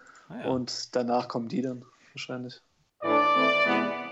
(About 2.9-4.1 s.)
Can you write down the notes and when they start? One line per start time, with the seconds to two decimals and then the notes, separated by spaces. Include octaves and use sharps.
3.03 A2 E3 A3 D4 D5
3.35 E3 A3 C4
3.66 C3 E3 G#3 B3